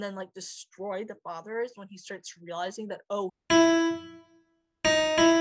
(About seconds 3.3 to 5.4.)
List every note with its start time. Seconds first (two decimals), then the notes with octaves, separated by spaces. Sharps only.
3.50 E4
4.85 D#4
5.18 E4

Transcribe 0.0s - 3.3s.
then like destroyed the father is when he starts realizing that oh